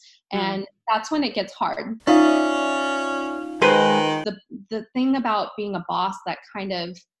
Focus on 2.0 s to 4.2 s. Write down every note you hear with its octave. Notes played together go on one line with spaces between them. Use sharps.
C#4 D#4 F4 D5 E5 F5 D#6
D#3 G#3 B4 C5